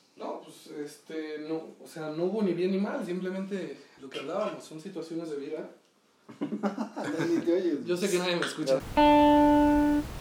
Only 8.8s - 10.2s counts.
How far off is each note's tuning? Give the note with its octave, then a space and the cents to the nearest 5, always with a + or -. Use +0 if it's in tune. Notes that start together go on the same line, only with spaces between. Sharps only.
D4 +5